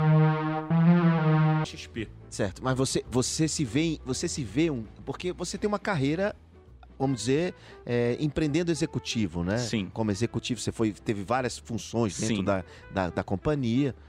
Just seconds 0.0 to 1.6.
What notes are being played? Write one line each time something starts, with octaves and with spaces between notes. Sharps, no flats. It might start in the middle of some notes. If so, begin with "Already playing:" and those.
Already playing: D#3
E3
F3
E3
D#3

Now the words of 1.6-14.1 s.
XP. Certo, mas você, você se vê, você se vê um, porque você tem uma carreira vamos dizer, é, empreendendo executivo, né? Sim. Como executivo, você foi, teve várias funções dentro da, da, da, companhia.